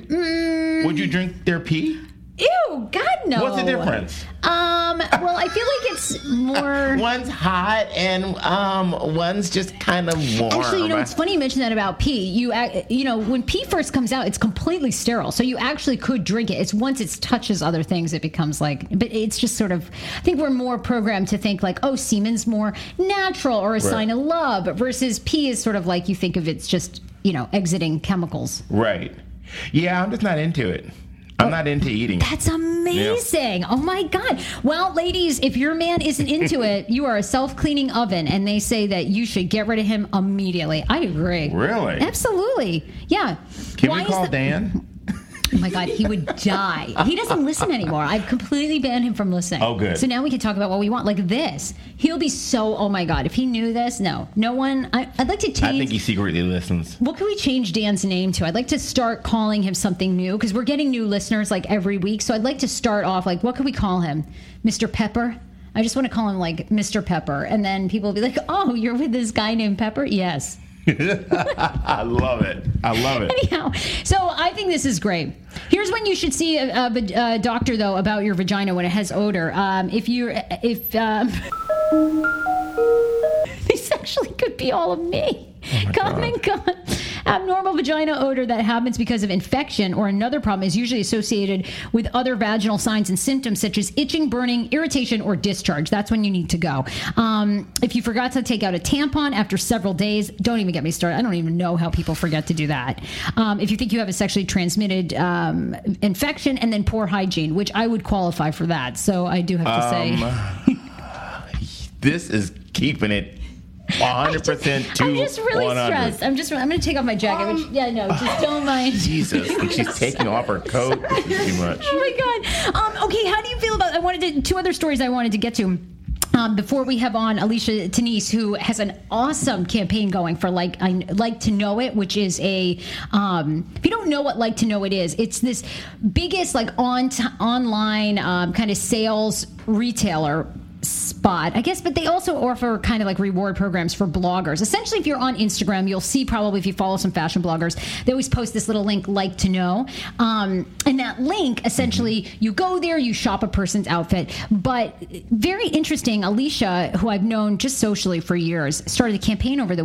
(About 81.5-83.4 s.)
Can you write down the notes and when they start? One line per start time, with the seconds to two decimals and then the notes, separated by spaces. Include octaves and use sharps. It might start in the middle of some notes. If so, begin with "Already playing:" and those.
81.52 E6
81.69 D#5
81.92 D#4
82.24 F6
82.46 F#5
82.78 A#4
83.23 D#5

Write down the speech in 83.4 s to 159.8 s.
this actually could be all of me. Common con- abnormal vagina odor that happens because of infection or another problem is usually associated with other vaginal signs and symptoms such as itching, burning, irritation, or discharge. That's when you need to go. Um, if you forgot to take out a tampon after several days, don't even get me started. I don't even know how people forget to do that. Um, if you think you have a sexually transmitted um, infection, and then poor hygiene, which I would qualify for that. So I do have to say. This is keeping it 100% to I'm just really 100. stressed. I'm just. I'm going to take off my jacket. which, yeah, no, just don't mind. Jesus, she's taking off her coat. Too much. Oh my god. Um, okay, how do you feel about? I wanted to two other stories I wanted to get to. Um, before we have on Alicia Tenise, who has an awesome campaign going for like I like to know it, which is a um, if you don't know what like to know it is, it's this biggest like on online um, kind of sales retailer spot, I guess, but they also offer kind of like reward programs for bloggers. Essentially, if you're on Instagram, you'll see probably if you follow some fashion bloggers, they always post this little link, like to know. Um, and that link, essentially, you go there, you shop a person's outfit. But very interesting, Alicia, who I've known just socially for years, started a campaign over the